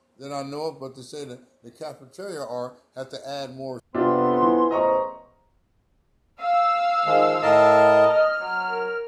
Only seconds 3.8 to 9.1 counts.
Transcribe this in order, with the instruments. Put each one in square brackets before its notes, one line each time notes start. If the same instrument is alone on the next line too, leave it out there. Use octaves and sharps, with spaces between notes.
[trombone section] F2 B3 [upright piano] C3 D4 F4 [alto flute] C6
[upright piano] E3
[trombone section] A1 E2 C5 [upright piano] D#5 A#5 C#6
[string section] F5 E6
[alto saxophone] D#3 [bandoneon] F3 G#3
[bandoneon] A2 A#4 A5 [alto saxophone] D#5
[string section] F6
[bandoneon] F#3
[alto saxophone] A#4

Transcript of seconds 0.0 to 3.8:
that I know of, but they say that the cafeteria or have to add more